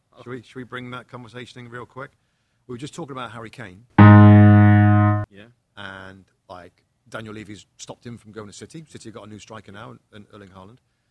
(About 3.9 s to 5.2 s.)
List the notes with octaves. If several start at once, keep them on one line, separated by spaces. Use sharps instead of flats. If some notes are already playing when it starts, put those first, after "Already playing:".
G#2